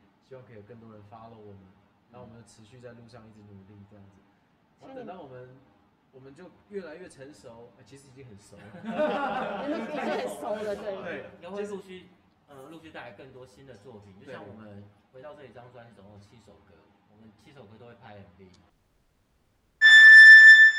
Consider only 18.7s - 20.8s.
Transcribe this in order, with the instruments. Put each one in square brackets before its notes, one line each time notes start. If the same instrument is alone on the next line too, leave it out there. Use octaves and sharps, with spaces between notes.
[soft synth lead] A6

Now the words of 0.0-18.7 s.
希望可以有更多人 follow 我们，那我们持续在路上一直努力这样子。那等到我们，我们就越来越成熟，其实已经很熟了， 你们已经很熟了，对。对，应该会陆续，呃，陆续带来更多新的作品，就像我们回到这一张专辑总共有七首歌。我们七首歌都会拍 MV，